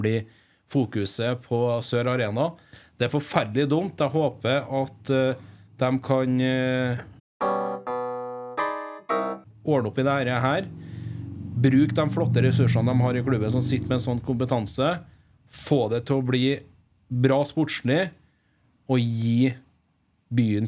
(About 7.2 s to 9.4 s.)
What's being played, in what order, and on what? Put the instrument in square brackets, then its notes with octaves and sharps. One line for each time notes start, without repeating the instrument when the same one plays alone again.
[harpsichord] B2 G3 C#4
B2
D#4 G#4 D5 A5 B5 C6
C2 D#4 A#4 E5 C#6